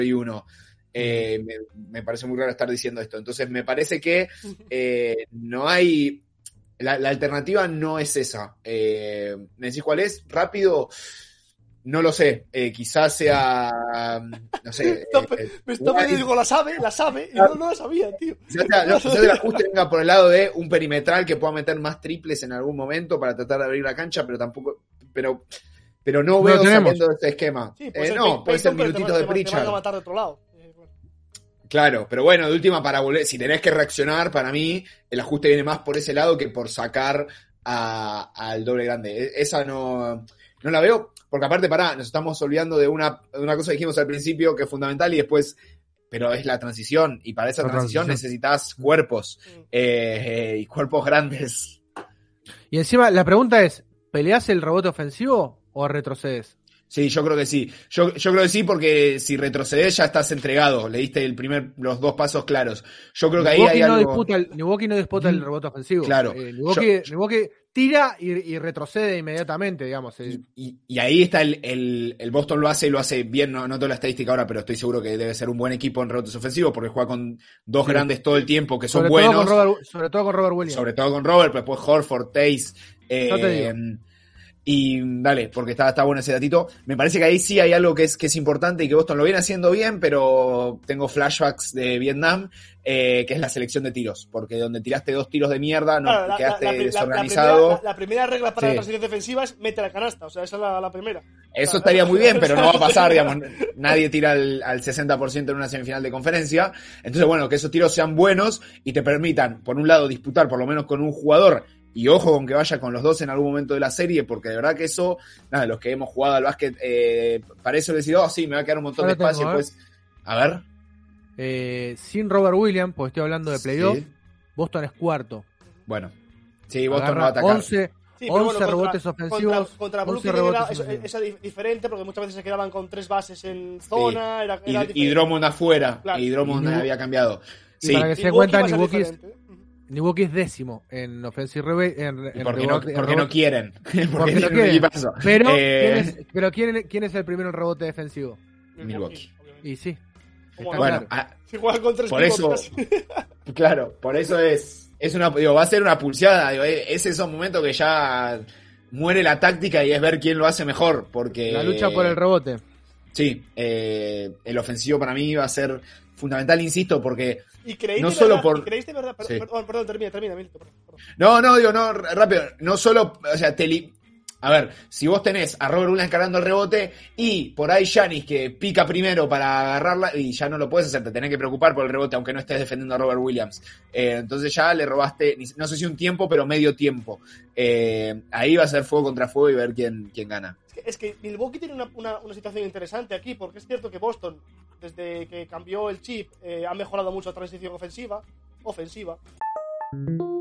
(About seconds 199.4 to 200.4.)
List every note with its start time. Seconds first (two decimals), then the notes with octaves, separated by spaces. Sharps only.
199.41 A5
199.56 D#5
199.81 A5
199.93 C#3
200.08 E3
200.20 F4